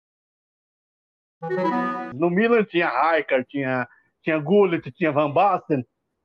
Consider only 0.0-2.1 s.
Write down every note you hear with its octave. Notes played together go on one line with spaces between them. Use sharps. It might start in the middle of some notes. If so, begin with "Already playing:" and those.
E3
F#4
F#3
E4
B3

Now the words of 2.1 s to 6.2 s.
No Milan tinha Rijkaard, tinha, tinha Gullit, tinha Van Basten.